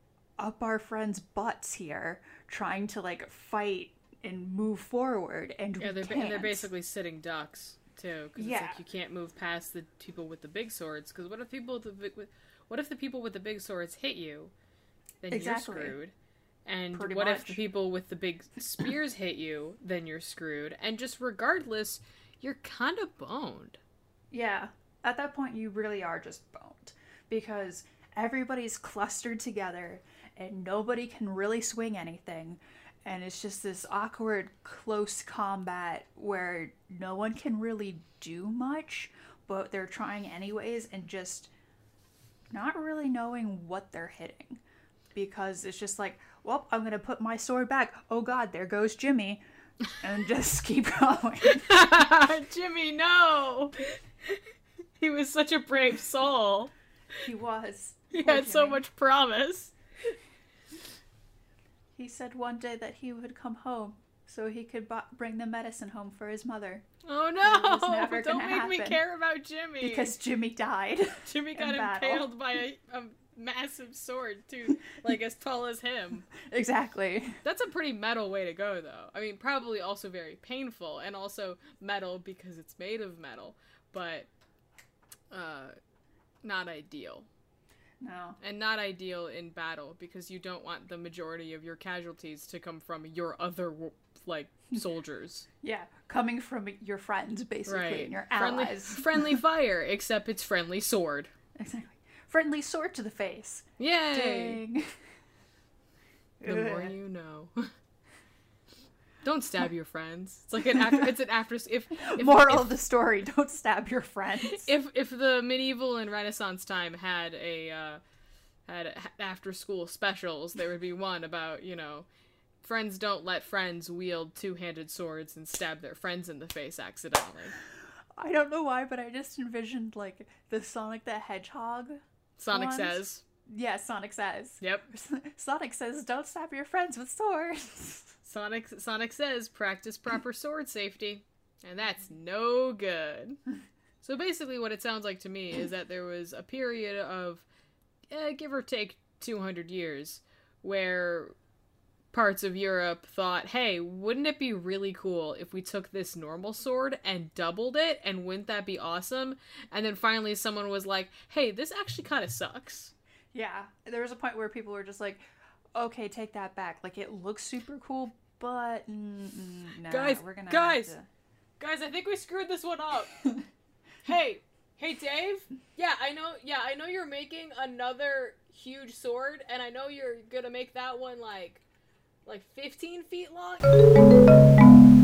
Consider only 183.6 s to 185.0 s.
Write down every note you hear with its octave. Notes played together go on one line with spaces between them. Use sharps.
C#3 C#5
G#4
A4
G#3 B3 C#5
B4
C#3 D#5
G#3 B3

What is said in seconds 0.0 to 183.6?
up our friends' butts here trying to like fight and move forward and yeah, they're, ba- and they're basically sitting ducks too, because Yeah. like you can't move past the people with the big swords. Because what if people with the big, what if the people with the big swords hit you? Then Exactly. you're screwed. And Pretty what if the people with the big spears hit you? Then you're screwed. And just regardless, you're kind of boned. Yeah, at that point, you really are just boned because everybody's clustered together and nobody can really swing anything. And it's just this awkward, close combat where no one can really do much, but they're trying anyways and just not really knowing what they're hitting. Because it's just like, well, I'm going to put my sword back. Oh god, there goes Jimmy. And just keep going. Jimmy, no! he was such a brave soul. He was. He had so much promise. He said one day that he would come home so he could bu- bring the medicine home for his mother Oh no! Don't make me care about Jimmy. because Jimmy died. Jimmy got battle. impaled by a, a massive sword, too, like as tall as him. exactly. That's a pretty metal way to go, though. I mean, probably also very painful, and also metal because it's made of metal, but uh, not ideal. No. And not ideal in battle because you don't want the majority of your casualties to come from your other, like, soldiers. Yeah, coming from your friends basically right. and your friendly, allies. friendly fire, except it's friendly sword. exactly. Friendly sword to the face. Yay! Ding. The more you know. Don't stab your friends. It's like an after. It's an after. If, if Moral if, of the story: Don't stab your friends. if if the medieval and Renaissance time had a uh, had a, after school specials, there would be one about you know friends don't let friends wield two handed swords and stab their friends in the face accidentally. I don't know why, but I just envisioned like the Sonic the Hedgehog. Sonic Ones? says. Yeah, Sonic says. Yep. Sonic says, "Don't stab your friends with swords." Sonic Sonic says practice proper sword safety, and that's no good. So basically, what it sounds like to me is that there was a period of, eh, give or take, two hundred years, where parts of Europe thought, hey, wouldn't it be really cool if we took this normal sword and doubled it? And wouldn't that be awesome? And then finally someone was like, hey, this actually kind of sucks. Yeah, there was a point where people were just like, "Okay, take that back. Like it looks super cool, but mm, Guys, we're gonna guys. to- Guys, I think we screwed this one up. hey, hey, Dave. Yeah, I know. Yeah, I know you're making another huge sword, and I know you're gonna make that one like, like 15 feet long.